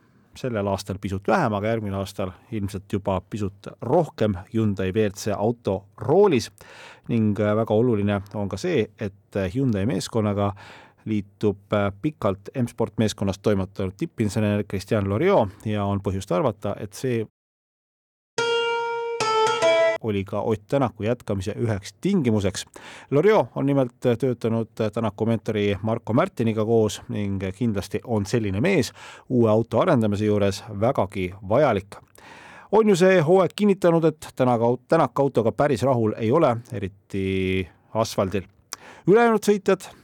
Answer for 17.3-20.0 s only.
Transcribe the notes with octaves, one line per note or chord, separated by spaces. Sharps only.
A#4
A4
A#4
E4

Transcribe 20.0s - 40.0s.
oli ka Ott Tänaku jätkamise üheks tingimuseks. Loriot on nimelt töötanud Tänaku mentori Marko Märtiniga koos ning kindlasti on selline mees uue auto arendamise juures vägagi vajalik on ju see hooaeg kinnitanud, et tänaga, Tänak autoga päris rahul ei ole, eriti asfaldil. ülejäänud sõitjad